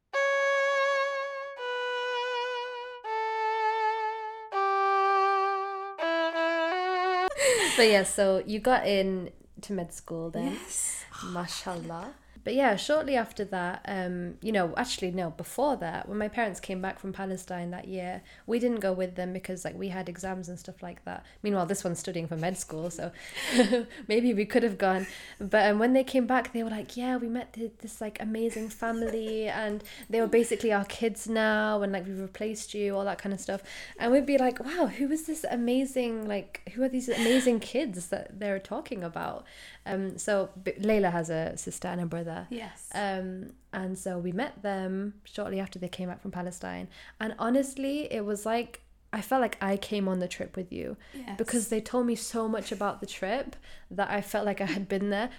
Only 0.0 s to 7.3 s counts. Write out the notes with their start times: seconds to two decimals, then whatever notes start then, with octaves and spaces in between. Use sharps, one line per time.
0.14 C#5
1.59 B4
3.06 A4
4.52 G4
5.99 E4
6.35 E4
6.71 F#4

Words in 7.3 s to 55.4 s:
But yeah, so you got in to med school then. Yes. Mashallah. But yeah, shortly after that, um, you know, actually no, before that, when my parents came back from Palestine that year, we didn't go with them because like we had exams and stuff like that. Meanwhile, this one's studying for med school, so maybe we could have gone. But um, when they came back, they were like, "Yeah, we met th- this like amazing family, and they were basically our kids now, and like we replaced you, all that kind of stuff." And we'd be like, "Wow, who is this amazing? Like, who are these amazing kids that they're talking about?" Um, so Layla has a sister and a brother. Yes. Um, and so we met them shortly after they came back from Palestine. And honestly, it was like I felt like I came on the trip with you Yes. because they told me so much about the trip that I felt like I had been there.